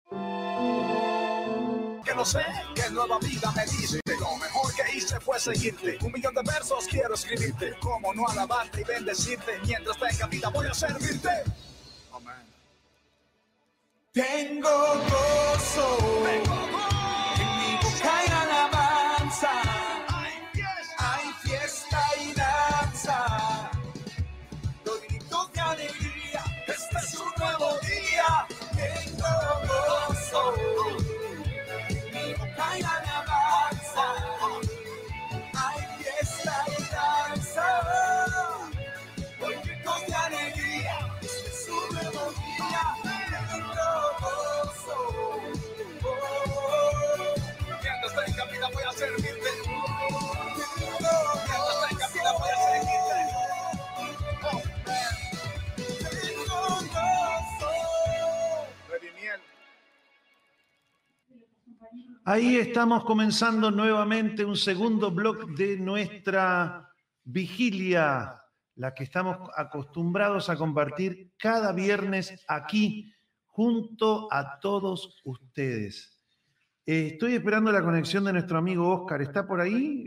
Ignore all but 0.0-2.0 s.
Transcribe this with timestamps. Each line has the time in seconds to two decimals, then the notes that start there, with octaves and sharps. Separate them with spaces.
0.11 G3 F4 B4 E5 A5
0.56 B3
0.67 A3
0.77 G3
0.88 A3
1.45 A3
1.55 B3
1.65 A3